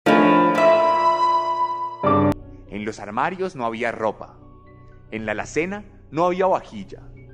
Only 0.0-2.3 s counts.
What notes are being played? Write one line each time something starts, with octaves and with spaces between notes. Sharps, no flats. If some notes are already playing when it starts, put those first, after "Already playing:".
A2 F3 A3 D4 A#4 C#5 D#5 G#5
A#2 E5 B5
G2 C#3 D4 D5 D6